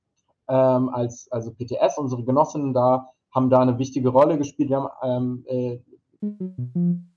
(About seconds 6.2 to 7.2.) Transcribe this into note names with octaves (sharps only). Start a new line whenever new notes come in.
G#3
F#3
B2
F3